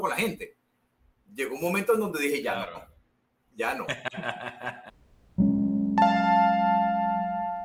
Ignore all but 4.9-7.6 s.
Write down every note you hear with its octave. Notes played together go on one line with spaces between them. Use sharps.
F#3 G#3 C#4
F5 A5